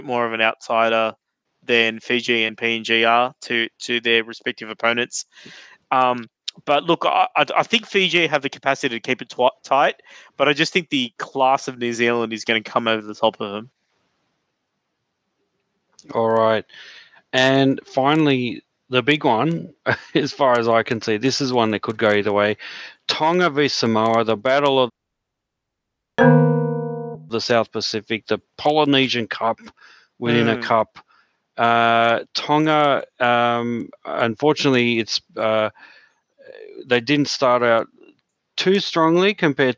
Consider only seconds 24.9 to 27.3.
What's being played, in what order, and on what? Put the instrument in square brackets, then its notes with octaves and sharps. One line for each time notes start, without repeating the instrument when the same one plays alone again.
[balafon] D#3 B3 C5 [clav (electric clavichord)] A#3 B4